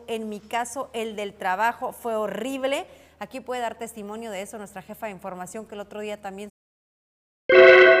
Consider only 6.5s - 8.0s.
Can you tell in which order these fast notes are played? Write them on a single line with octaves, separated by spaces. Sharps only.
C5 F#4 E5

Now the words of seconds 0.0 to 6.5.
En mi caso, el del trabajo fue horrible. Aquí puede dar testimonio de eso nuestra jefa de información, que el otro día también